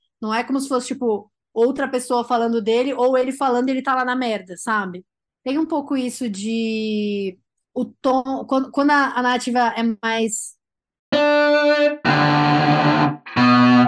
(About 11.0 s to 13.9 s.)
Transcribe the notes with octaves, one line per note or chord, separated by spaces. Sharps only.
D4
D#2 D3
B2